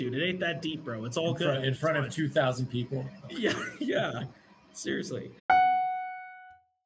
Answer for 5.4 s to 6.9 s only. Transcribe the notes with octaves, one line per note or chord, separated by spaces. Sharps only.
F#5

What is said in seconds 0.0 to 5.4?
dude it ain't that deep bro it's all in good front, in front of two thousand people. yeah yeah seriously